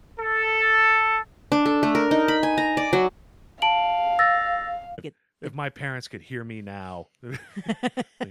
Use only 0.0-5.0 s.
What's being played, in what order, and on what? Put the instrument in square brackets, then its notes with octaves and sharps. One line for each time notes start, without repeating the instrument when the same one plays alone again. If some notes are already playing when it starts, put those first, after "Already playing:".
[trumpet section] A4
[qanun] D4
A4
A3
A#4
D#4
B5
G#5
A#5
D5
F#3
[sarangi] F5 [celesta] A5 D7 F#7
[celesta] E6 A6 A#6